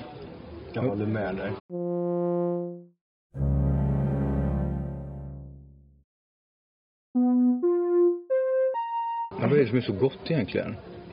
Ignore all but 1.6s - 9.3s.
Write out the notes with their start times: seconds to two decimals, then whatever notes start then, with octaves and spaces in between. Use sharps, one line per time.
1.72 F3
3.36 C#2 C#3 F3 G3 A3
7.15 B3
7.63 F4
8.30 C5
8.74 A#5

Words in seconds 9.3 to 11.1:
Men vad är det som är så gott egentligen?